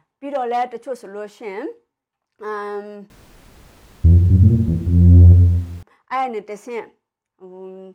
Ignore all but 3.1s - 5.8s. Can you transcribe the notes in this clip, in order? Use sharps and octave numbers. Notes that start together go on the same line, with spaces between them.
E2
F2
F#2
A2
A#2
E2
F2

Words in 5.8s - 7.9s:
အဲ့နဲ့တဆင့်ဟို